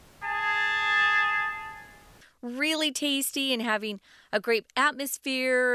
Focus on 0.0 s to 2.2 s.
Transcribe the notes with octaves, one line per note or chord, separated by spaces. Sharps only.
G#4 A5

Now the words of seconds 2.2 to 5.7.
really tasty and having a great atmosphere.